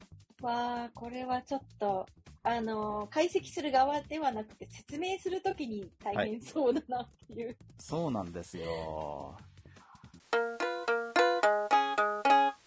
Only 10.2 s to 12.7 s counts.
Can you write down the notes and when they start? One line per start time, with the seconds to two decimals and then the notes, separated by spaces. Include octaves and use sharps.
10.33 A#3
10.60 F4 B4
10.88 A#3
11.16 F4 B4
11.43 G#3
11.71 C#4 G#4
11.98 G#3
12.25 C#4 G#4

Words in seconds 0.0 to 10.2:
わあ、これはちょっと、あの、解析する側ではなくて説明するときに大変そうだなっていう。そうなんですよ。